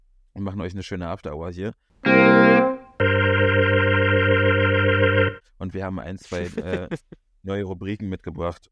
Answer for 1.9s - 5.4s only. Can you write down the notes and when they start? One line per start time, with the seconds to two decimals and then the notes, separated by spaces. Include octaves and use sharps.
2.06 C2 A#3 C4
3.00 G2 A#4 C5